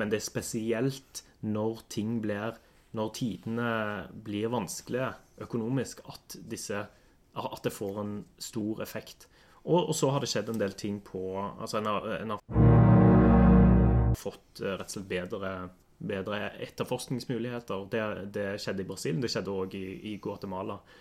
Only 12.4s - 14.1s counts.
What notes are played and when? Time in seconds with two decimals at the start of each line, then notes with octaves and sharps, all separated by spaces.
12.52 B1 A#2 D#3 F#3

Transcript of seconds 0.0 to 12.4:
Men det er spesielt når ting blir Når tidene blir vanskelige økonomisk, at, disse, at det får en stor effekt. Og, og, så har det skjedd en del ting på altså En har, en har